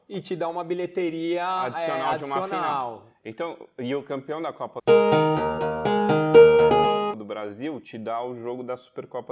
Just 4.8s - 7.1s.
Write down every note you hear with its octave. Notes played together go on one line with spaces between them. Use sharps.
G#3 A#4
D#3
D#2
D#2
G#3
D#3
D#2 A#4
D#2
G#4
G#3